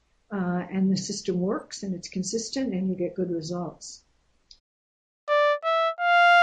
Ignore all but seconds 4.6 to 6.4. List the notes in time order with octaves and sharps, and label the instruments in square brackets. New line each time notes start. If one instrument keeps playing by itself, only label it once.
[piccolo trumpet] D5
E5
F5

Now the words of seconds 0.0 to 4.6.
uh, and the system works and it's consistent, and you get good results.